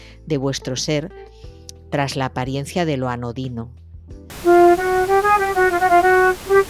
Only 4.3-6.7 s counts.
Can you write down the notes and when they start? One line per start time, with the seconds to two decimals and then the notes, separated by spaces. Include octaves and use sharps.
4.45 F4
4.77 F#4
5.07 G4
5.23 G#4
5.39 G4
5.54 F#4
5.70 F4
5.80 F#4
5.89 F4
6.01 F#4
6.47 G4